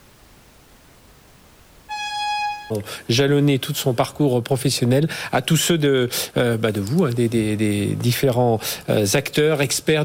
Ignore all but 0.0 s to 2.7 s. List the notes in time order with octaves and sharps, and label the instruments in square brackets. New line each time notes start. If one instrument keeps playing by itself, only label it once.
[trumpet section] G#5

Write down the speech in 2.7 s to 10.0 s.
ont jalonné tout son parcours professionnel, à tous ceux de, euh, bah de vous, hein, des, des, des, différents acteurs, experts